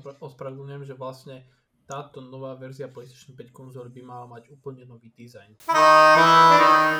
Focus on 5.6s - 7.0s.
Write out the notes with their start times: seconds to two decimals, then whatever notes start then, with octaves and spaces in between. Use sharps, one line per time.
5.69 E4
5.73 D#3 D#4
6.16 E3 E4
6.50 D4
6.58 D#3 D#4